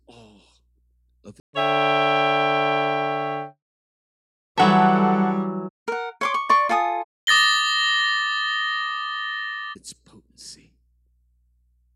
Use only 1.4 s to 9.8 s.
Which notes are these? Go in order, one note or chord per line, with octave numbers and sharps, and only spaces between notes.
D3 C#5 E5 G5
E3 F#3 G3 A4 E5 F#5
A#4 F#5
C#5 C6 D6
C#6
D5 C6 C#6
F4 A4 G#5 D#6
D6 D#6 A6 A#6 G7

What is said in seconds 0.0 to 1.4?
all of